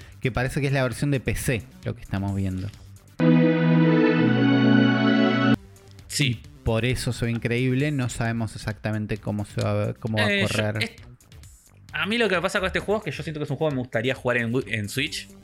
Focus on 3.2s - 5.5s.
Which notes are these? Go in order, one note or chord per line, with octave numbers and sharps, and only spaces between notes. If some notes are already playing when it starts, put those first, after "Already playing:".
Already playing: E3 B3 D#4 B4
B4
A4 A5
B2 A3 C#4 F#5 F#6
E5 E6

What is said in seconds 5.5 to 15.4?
Sí. Por eso se ve increíble. No sabemos exactamente cómo se va a, cómo va Eh, a yo- correr. es- a mí lo que me pasa con este juego es que yo siento que es un juego que me gustaría jugar en, en Switch.